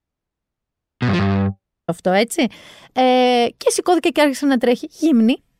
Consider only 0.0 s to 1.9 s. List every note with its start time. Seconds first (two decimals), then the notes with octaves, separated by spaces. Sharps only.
1.02 B2
1.08 G2
1.13 F3
1.19 G2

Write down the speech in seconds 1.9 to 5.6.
αυτό έτσι, ε, και σηκώθηκε και άρχισε να τρέχει γύμνη